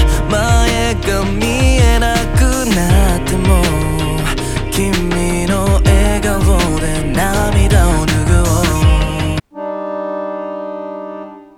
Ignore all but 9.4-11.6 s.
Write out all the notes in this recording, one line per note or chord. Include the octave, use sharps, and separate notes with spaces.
G3 D4 D#4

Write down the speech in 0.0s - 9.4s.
前が见えなくなっても君の笑颜で涙を拭おう